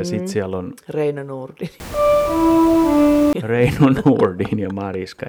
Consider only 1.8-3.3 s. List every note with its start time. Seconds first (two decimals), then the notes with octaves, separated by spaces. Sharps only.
1.94 D5
2.28 E4
2.86 D4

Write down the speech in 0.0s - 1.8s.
sit siellä on Reino Nordin.